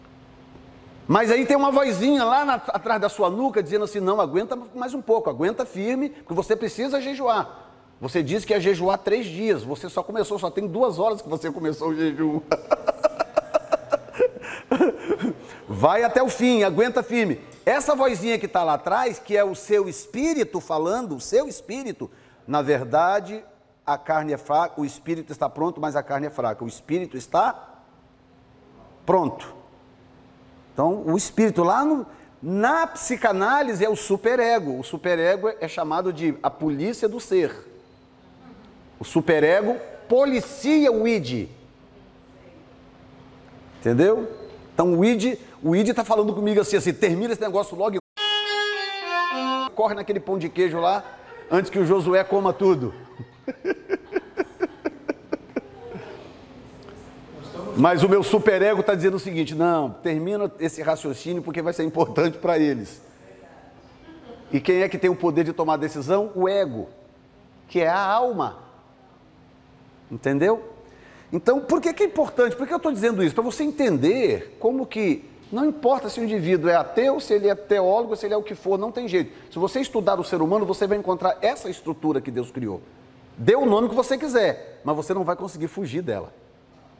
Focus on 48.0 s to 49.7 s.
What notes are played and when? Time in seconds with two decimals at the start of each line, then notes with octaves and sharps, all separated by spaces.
48.17 G#4
48.46 G#4
48.74 G4
49.03 F4
49.32 C4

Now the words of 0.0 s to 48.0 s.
Mas aí tem uma vozinha lá na, atrás da sua nuca dizendo assim: não, aguenta mais um pouco, aguenta firme, porque você precisa jejuar. Você disse que ia jejuar três dias, você só começou, só tem duas horas que você começou o jejum. Vai até o fim, aguenta firme. Essa vozinha que está lá atrás, que é o seu espírito falando, o seu espírito, na verdade, a carne é fraca, o espírito está pronto, mas a carne é fraca. O espírito está pronto. Então, o espírito lá no, na psicanálise é o superego. O superego é chamado de a polícia do ser. O superego policia o id. Entendeu? Então o id, o id está falando comigo assim, assim, termina esse negócio logo e